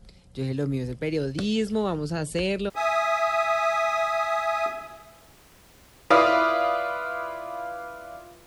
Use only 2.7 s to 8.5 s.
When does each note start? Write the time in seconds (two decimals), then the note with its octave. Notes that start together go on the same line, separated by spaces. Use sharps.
2.76 E5 G#5 D#6
6.10 E4 F4 B4 D5 F5 D#6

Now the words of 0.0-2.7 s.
Yo dije, lo mío es el periodismo, vamos a hacerlo,